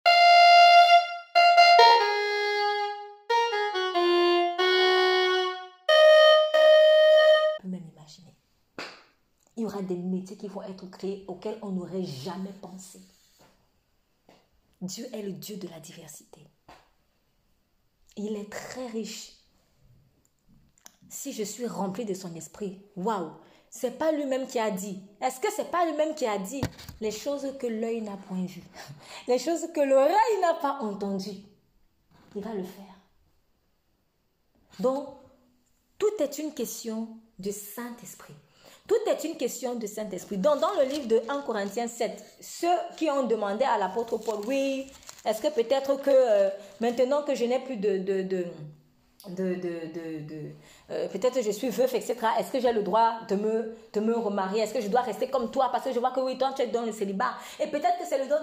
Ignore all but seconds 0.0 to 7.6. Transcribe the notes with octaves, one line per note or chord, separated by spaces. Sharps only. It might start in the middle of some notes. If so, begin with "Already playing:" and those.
F5
F5
F5
A#4
G#4
A#4
G#4
F#4
F4
F#4
D#5
D#5